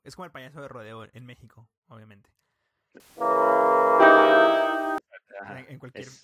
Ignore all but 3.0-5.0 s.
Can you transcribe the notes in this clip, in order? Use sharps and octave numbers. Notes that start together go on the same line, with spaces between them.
C#3 E3 A#3
D#4 E4 G4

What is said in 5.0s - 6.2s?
En cualquier